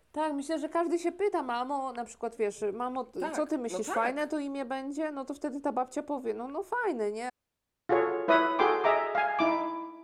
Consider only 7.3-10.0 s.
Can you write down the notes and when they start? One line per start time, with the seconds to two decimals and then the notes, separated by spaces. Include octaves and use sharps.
7.89 F4 F#4 G#4 A4 C#5
8.28 E4 B4 C#5 E5 D#6
8.59 F#4 G#4 A4 G5 C6 D6
8.84 G#4 D#5 E5 A#5 D6
9.15 F5 G#5
9.39 D#4 E4 D6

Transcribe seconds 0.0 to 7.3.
Tak, myślę, że każdy się pyta, mamo, na przykład wiesz, mamo, Tak, co ty no myślisz, tak. fajne to imię będzie? No to wtedy ta babcia powie, no no fajne, nie?